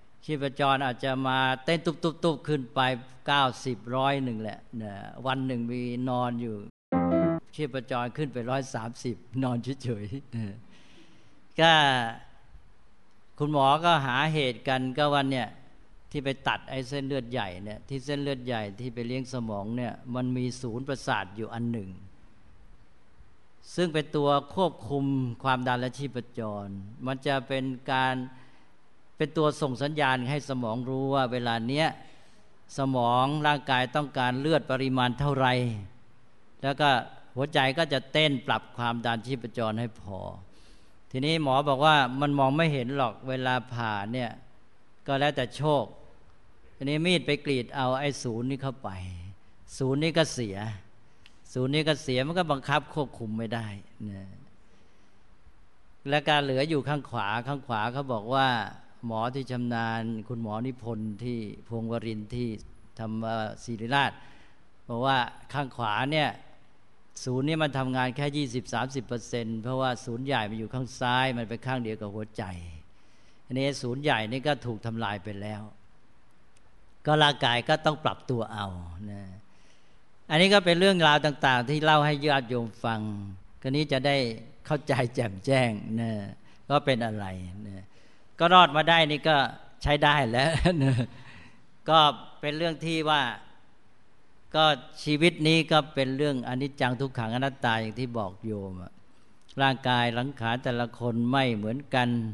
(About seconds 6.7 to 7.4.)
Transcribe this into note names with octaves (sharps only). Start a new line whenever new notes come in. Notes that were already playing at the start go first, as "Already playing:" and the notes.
F2 C4
E4
E3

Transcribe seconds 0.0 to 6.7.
ชีพจรอาจจะมาเต้นตุบๆขึ้นไปเก้าสิบร้อยหนึ่งแหละนะวันหนึ่งมีนอนอยู่